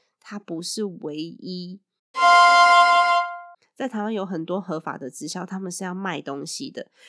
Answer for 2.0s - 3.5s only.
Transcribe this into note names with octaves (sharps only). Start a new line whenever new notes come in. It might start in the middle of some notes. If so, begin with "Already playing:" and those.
F5 C6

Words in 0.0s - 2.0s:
它不是唯一。